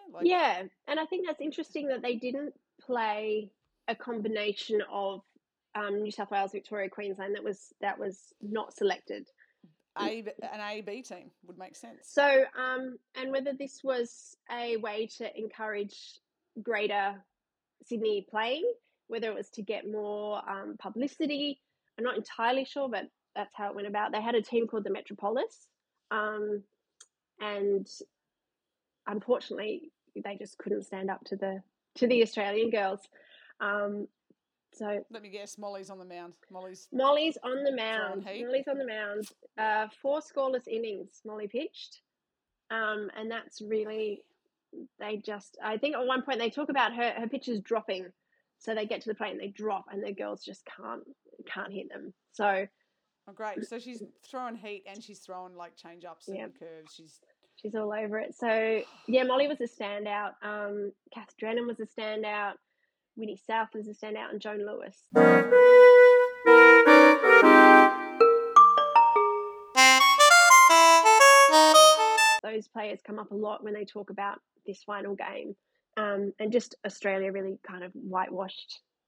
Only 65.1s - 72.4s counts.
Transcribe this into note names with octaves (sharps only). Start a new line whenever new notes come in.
D#3 F3 G3 B3 C#4
B4
B3 E4 A#4
C#4 D#4 B4 C#5 D5
B3 G4 A4 A#4
G#3 C4 D#4 F4 G4
A#4
D6
D5
A#5
G#4
C4
C#6
D5
F5
C6
E4
A4
C#5
D#4
D#5
A4
A5